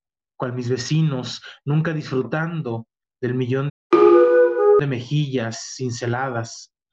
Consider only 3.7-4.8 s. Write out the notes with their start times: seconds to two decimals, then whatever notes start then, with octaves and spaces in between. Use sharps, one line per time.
3.93 F4 G#4
4.12 B4
4.57 G#4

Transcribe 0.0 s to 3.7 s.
cual mis vecinos, nunca disfrutando del millón